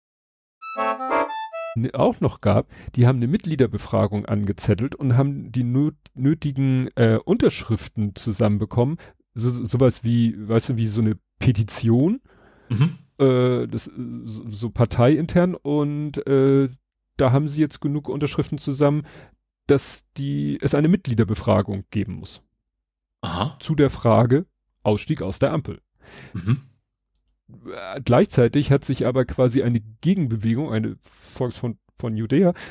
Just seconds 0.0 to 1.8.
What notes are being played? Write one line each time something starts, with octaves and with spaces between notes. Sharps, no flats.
E6
A3 C4 C#5 E5
C4
C#4 D4 E4 G#4 A#4 C5
A5
E5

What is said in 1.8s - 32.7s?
auch noch gab, die haben eine Mitgliederbefragung angezettelt und haben die nöt nötigen äh, Unterschriften zusammenbekommen. So, sowas wie, weißt du, wie so eine Petition, Mhm. äh, das, so, so parteiintern und äh, da haben sie jetzt genug Unterschriften zusammen, dass die, es eine Mitgliederbefragung geben muss. Aha. Zu der Frage Ausstieg aus der Ampel. Mhm. Äh, Gleichzeitig hat sich aber quasi eine Gegenbewegung, eine Volksfront von Judäa,